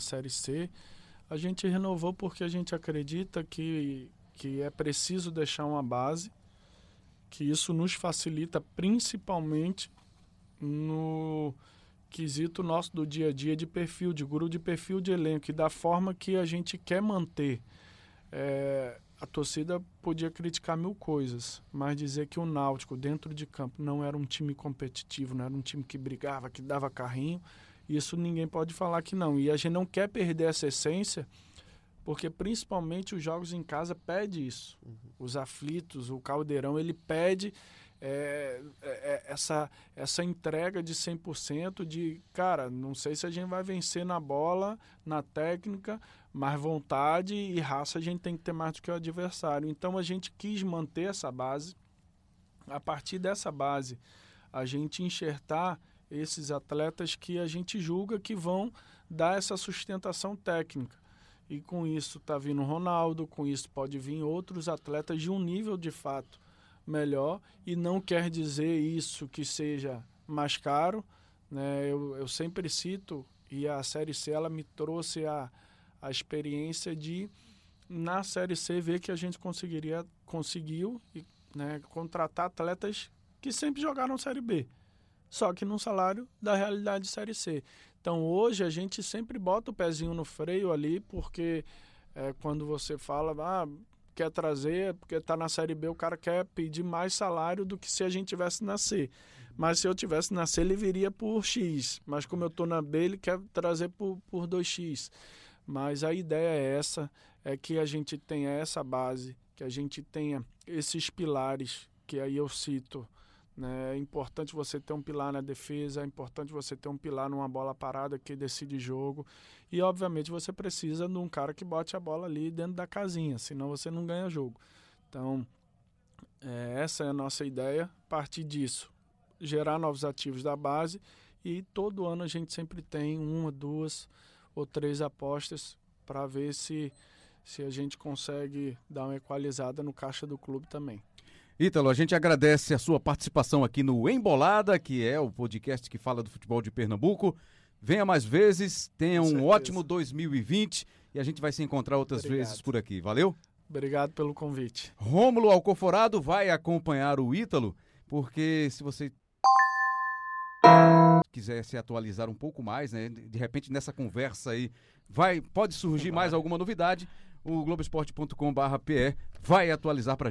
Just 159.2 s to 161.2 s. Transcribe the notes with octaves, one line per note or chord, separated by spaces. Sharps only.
G5 C6
C6 A6
E3 E4 A#4 F5 B5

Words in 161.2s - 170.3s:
quiser se atualizar um pouco mais, né, de repente nessa conversa aí, vai, pode surgir mais alguma novidade o globesport.com/pe vai atualizar pra